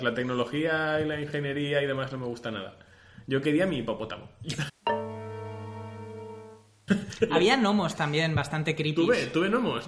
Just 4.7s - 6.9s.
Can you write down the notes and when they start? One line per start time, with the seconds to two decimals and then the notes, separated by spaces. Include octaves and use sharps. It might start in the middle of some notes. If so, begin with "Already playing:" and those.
4.87 G#2 A3 A#4 D5 A#5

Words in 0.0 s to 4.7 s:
La tecnología y la ingeniería y demás no me gusta nada. Yo quería mi hipopótamo.